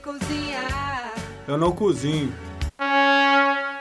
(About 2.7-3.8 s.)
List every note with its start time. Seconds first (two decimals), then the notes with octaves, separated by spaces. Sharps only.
2.81 C#4